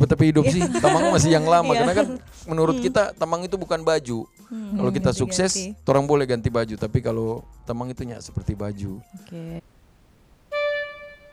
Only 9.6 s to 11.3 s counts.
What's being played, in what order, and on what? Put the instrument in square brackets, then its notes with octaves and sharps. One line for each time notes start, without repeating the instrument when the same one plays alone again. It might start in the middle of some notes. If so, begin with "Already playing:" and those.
[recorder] D5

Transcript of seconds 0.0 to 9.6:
tapi hidup sih. Tamang masih yang lama karena kan menurut kita tamang itu bukan baju. Kalau kita sukses, orang boleh ganti baju, tapi kalau tamang itu nya seperti baju. Oke.